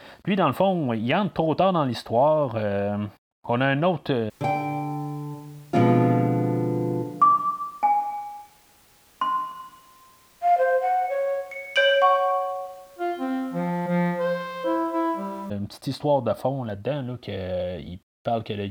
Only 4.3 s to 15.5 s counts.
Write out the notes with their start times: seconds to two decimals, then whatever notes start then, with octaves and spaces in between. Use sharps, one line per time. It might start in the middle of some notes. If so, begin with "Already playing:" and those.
4.41 D3 G5
5.73 B2 D3 F3 G#3 C4 F4
7.22 D6
7.83 G#5
9.21 C6
10.42 F5
10.58 C5
10.81 F#5
11.09 C#5
11.51 C#7
11.76 C#5 G6 D7 F#7
12.02 F#5 C#6
12.99 F4
13.18 C4
13.53 F3
13.88 F3
14.20 C5
14.66 E4
14.92 E4
15.17 G3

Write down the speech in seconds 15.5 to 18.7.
petite histoire de fond là-dedans, là, que, il parle que